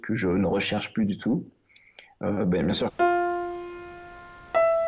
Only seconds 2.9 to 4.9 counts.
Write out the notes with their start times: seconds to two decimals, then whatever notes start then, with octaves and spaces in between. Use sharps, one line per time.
2.99 F4
4.55 E5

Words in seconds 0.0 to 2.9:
que je ne recherche plus du tout. Euh, ben, bien sûr,